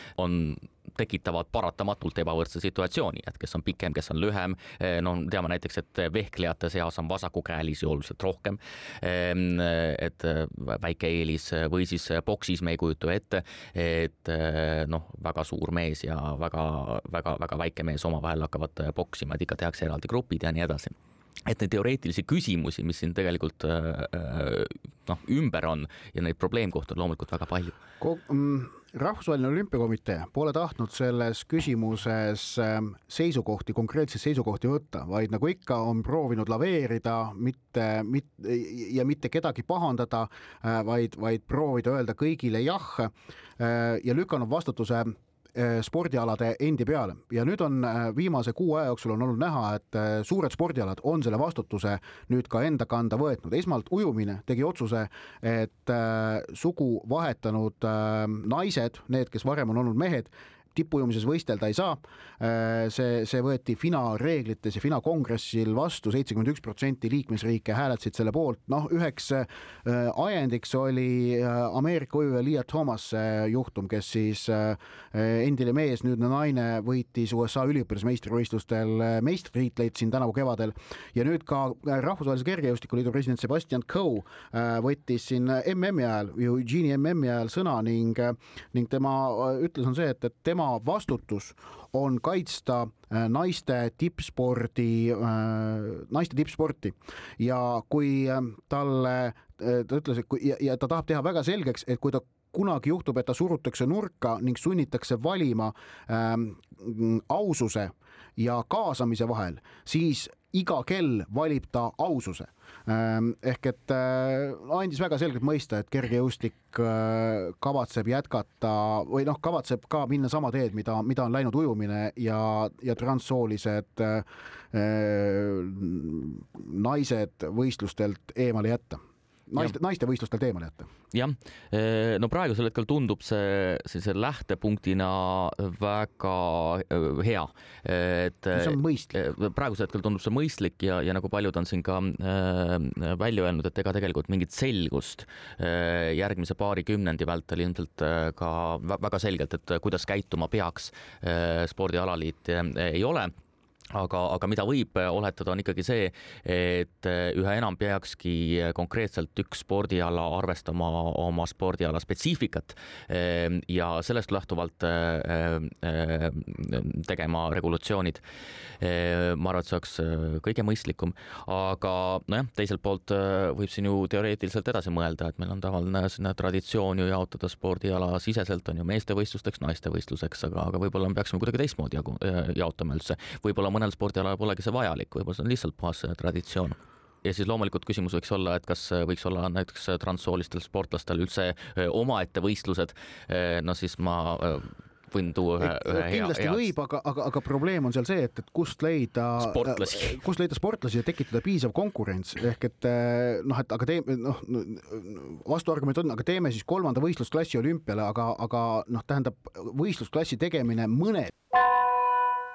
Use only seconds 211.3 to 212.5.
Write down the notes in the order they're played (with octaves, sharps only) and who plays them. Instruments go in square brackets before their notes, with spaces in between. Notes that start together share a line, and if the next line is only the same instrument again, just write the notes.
[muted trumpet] B4 [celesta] F#5 C6 A6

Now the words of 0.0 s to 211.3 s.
on tekitavad paratamatult ebavõrdse situatsiooni, et kes on pikem, kes on lühem. no teame näiteks, et vehklejate seas on vasakukäelisi oluliselt rohkem. Ehm, et väike eelis või siis boksis me ei kujuta ette, et noh, väga suur mees ja väga-väga-väga väike mees omavahel hakkavad boksima, et ikka tehakse eraldi grupid ja nii edasi et neid teoreetilisi küsimusi, mis siin tegelikult noh, ümber on ja neid probleemkohti on loomulikult väga palju mm, rahvusvaheline olümpiakomitee pole tahtnud selles küsimuses ähm, seisukohti, konkreetseid seisukohti võtta, vaid nagu ikka, on proovinud laveerida, mitte, mitte ja mitte kedagi pahandada, äh, vaid, vaid proovida öelda kõigile jah äh, ja lükanud vastutuse spordialade endi peale ja nüüd on eh, viimase kuu aja jooksul on olnud näha, et eh, suured spordialad on selle vastutuse nüüd ka enda kanda võetnud. esmalt ujumine tegi otsuse, et sugu vahetanud naised, need, kes varem on olnud mehed, tippujumises võistelda ei saa. Äh, see, see võeti FINA reeglites ja FINA kongressil vastu, seitsekümmend üks protsenti liikmesriike hääletasid selle poolt. noh, üheks äh, ajendiks oli äh, Ameerika ujuja Leah Thomase juhtum, kes siis endine mees, nüüdne naine, võitis USA üliõpilasmeistrivõistlustel meistritiitleid siin tänavu kevadel ja nüüd ka Rahvusvahelise Kergejõustikuliidu president Sebastian Coe võttis siin MM-i ajal, Eugene'i MM-i ajal sõna ning, ning tema ütlus on see, et, et tema tema vastutus on kaitsta äh, naiste tippspordi, äh, naiste tippsporti. Ja kui äh, talle, ta ütles, et kui ja, ja ta tahab teha väga selgeks, et kui ta kunagi juhtub, et ta surutakse nurka ning sunnitakse valima ähm, aususe ja kaasamise vahel, siis iga kell valib ta aususe. Ähm, ehk et äh, andis väga selgelt mõista, et kergejõustik äh, kavatseb jätkata või noh, kavatseb ka minna sama teed, mida, mida on läinud ujumine ja, ja transsoolised äh, naised võistlustelt eemale jätta naiste, naistevõistlustelt eemale jätta. jah, no praegusel hetkel tundub see sellise lähtepunktina väga hea, et. see on mõistlik. Praegusel hetkel tundub see mõistlik ja, ja nagu paljud on siin ka äh, välja öelnud, et ega tegelikult mingit selgust äh, järgmise paari kümnendi vältel ilmselt äh, ka väga selgelt, et kuidas käituma peaks äh, spordialaliit äh, ei ole aga, aga mida võib äh, oletada, on ikkagi see, et äh, üha enam peakski äh, konkreetselt üks spordiala arvestama oma spordiala spetsiifikat ähm, ja sellest lähtuvalt tegema regulatsioonid. ma arvan, et see oleks kõige mõistlikum, aga nojah, teiselt poolt võib siin ju teoreetiliselt edasi mõelda, et meil on tavaline selline traditsioon ju jaotada spordiala siseselt on ju meestevõistlusteks, naistevõistluseks, aga, aga võib-olla me peaksime kuidagi teistmoodi jagu, jaotama üldse, võib-olla mõnel spordialal polegi see vajalik, võib-olla see on lihtsalt puhas äh, traditsioon ja siis loomulikult küsimus võiks olla, et kas äh, võiks olla näiteks äh, transsoolistel sportlastel üldse omaette võistlused. no siis ma võin tuua ühe, ühe hea. kindlasti hea... võib, aga, aga, aga probleem on seal see, et, et kust leida, kust leida sportlasi ja tekitada piisav konkurents ehk et noh, et aga teeme noh, vastuargument on, aga teeme siis kolmanda võistlusklassi olümpiale, aga, aga noh, tähendab võistlusklassi tegemine mõne